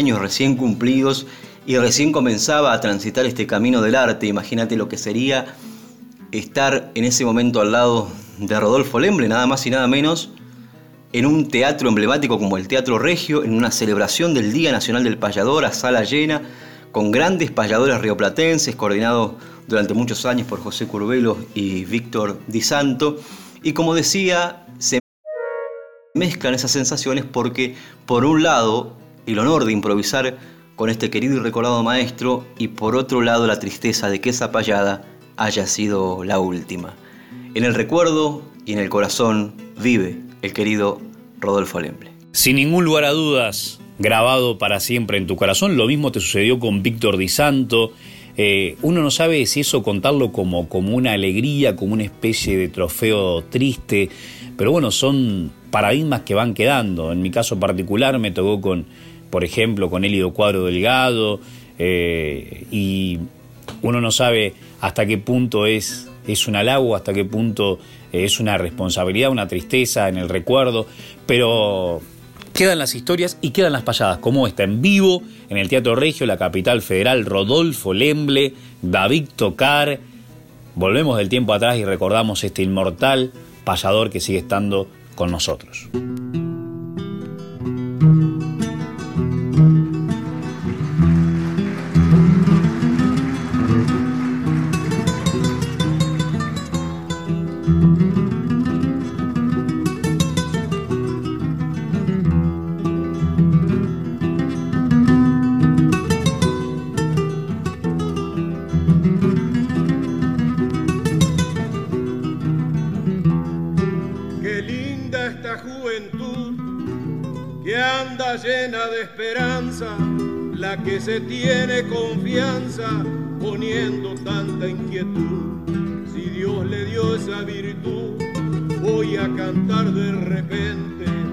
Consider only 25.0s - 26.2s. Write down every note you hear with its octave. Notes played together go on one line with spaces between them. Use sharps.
A#4 B4 C#5 D#5